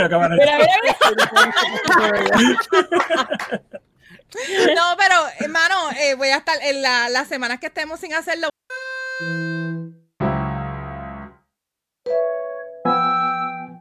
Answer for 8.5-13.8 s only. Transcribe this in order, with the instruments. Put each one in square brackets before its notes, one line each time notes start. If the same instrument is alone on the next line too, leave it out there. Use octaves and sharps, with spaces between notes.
[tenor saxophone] C5
[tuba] E3
[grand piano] C#2 F#3 E4 G4 C5
[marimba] B4 E5 [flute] C#5
[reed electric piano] F3 B3 G#5 [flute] G5 [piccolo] E6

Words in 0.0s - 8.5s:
Mira, mira, mira. No, pero, hermano, eh, voy a estar en la- las semanas que estemos sin hacerlo,